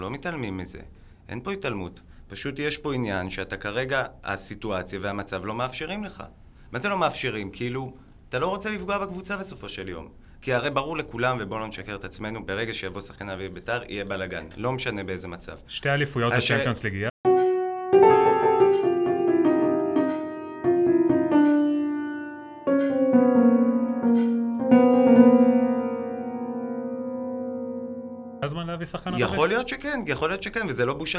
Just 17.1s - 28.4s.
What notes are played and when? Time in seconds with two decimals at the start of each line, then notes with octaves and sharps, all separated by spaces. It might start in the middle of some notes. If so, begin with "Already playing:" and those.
17.25 F#4
17.93 G4
18.03 A4
18.10 G#4
18.26 A4
18.43 A4
18.60 G4
18.83 F4
19.06 F4
19.28 E4
19.45 D#4
19.62 D#4
19.96 D#4
20.64 F4
20.86 E4
21.09 D#4
21.31 D4
22.67 C#4
22.90 C4
23.13 B3
23.35 A#3
24.03 A#3
24.59 C4
24.71 B3
24.93 C4
25.07 A#3
25.16 B3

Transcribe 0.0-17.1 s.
לא מתעלמים מזה. אין פה התעלמות. פשוט יש פה עניין שאתה כרגע, הסיטואציה והמצב לא מאפשרים לך. מה זה לא מאפשרים? כאילו, אתה לא רוצה לפגוע בקבוצה בסופו של יום. כי הרי ברור לכולם, ובואו לא נשקר את עצמנו, ברגע שיבוא שחקן ערבי בביתר, יהיה בלאגן. לא משנה באיזה מצב. שתי אליפויות בצ'מפיונס ליג, יהיה